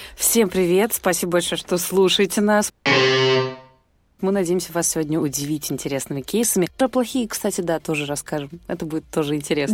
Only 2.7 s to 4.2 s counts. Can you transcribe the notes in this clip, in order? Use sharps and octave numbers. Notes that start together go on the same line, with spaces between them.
C#3
C3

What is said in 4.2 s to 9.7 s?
Мы надеемся вас сегодня удивить интересными кейсами. Про плохие, кстати, да, тоже расскажем. Это будет тоже интересно.